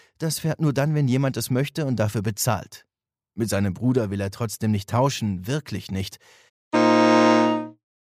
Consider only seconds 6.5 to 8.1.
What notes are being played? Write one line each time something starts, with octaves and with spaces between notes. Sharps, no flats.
A#2 D#4 C5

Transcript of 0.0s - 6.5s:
Das fährt nur dann, wenn jemand es möchte und dafür bezahlt. Mit seinem Bruder will er trotzdem nicht tauschen, wirklich nicht.